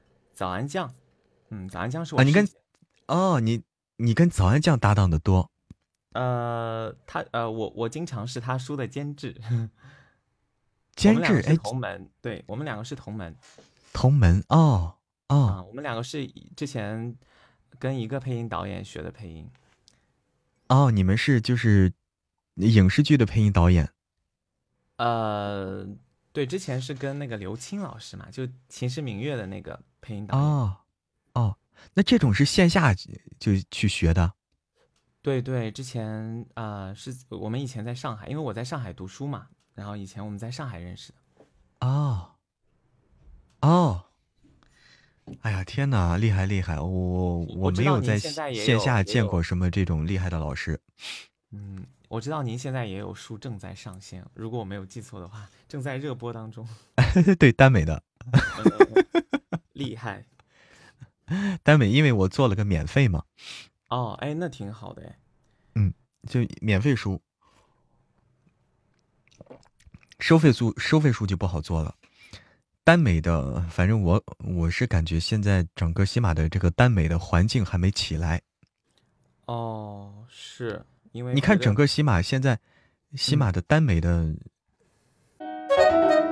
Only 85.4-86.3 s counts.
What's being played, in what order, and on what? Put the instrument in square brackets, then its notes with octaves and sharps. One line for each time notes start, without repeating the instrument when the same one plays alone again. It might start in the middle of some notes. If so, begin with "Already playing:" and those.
Already playing: [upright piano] D#4 F#4
[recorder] C#5
[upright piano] F#4 [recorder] D#5
[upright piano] E4
D#4 F#4
[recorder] D#5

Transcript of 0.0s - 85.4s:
早安酱。嗯，早安酱是我啊，你跟哦，你你跟早安酱搭档的多。呃，他呃，我我经常是他书的监制。监制哎，同门，对我们两个是同门。同门哦。”哦，我们两个是之前跟一个配音导演学的配音。哦，你们是就是影视剧的配音导演？呃，对，之前是跟那个刘青老师嘛，就《秦时明月》的那个配音导演。哦，哦，那这种是线下就去学的？对对，之前啊，是我们以前在上海，因为我在上海读书嘛，然后以前我们在上海认识的。哦，哦。哎呀天哪，厉害厉害！我我没有在线下见过什么这种厉害的老师。嗯，我知道您现在也有书正在上线，如果我没有记错的话，正在热播当中。对，耽美的，厉害。耽美，因为我做了个免费嘛。哦，哎，那挺好的哎。嗯，就免费书，收费书收费书就不好做了。耽美的，反正我我是感觉现在整个喜马的这个耽美的环境还没起来。哦，是因为你看整个喜马现在，喜马的耽美的